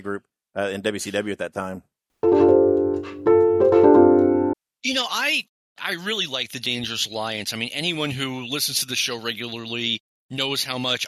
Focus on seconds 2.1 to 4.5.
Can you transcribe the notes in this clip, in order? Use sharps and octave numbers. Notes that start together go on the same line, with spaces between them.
F4 A4
D4 G4
F4 A4
G4 C5
F4 A4
G4 C5
F4 A4
D4 G4
C4 F4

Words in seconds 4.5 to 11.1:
You know, I I really like the Dangerous Alliance. I mean, anyone who listens to the show regularly knows how much